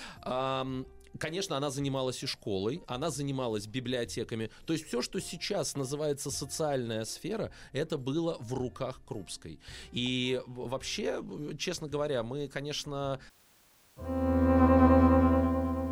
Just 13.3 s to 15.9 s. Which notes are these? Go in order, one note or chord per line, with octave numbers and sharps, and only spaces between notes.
E2 C4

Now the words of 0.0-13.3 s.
Ам, Конечно, она занималась и школой, она занималась библиотеками. То есть все, что сейчас называется социальная сфера, это было в руках Крупской. И вообще, честно говоря, мы, конечно,